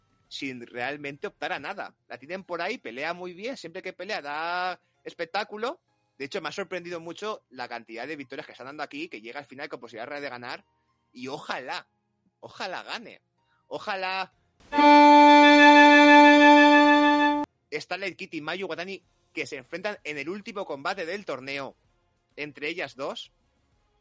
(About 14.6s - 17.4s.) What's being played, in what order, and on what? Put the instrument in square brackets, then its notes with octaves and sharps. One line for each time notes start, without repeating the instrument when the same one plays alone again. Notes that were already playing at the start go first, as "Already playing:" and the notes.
[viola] D4 A5